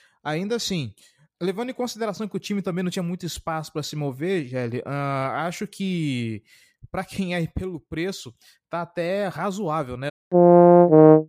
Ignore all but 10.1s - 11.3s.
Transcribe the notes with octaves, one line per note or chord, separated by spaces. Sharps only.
F3
D#3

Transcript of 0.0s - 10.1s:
Ainda assim, levando em consideração que o time também não tinha muito espaço para se mover, Gelli, uh, acho que para quem é pelo preço, tá até razoável, né?